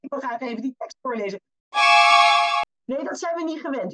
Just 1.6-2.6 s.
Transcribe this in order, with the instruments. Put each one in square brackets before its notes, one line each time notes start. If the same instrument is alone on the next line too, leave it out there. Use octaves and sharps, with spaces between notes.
[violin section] F5 G#5 C#6 D6 E6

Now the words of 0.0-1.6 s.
Ik wil graag even die tekst voorlezen.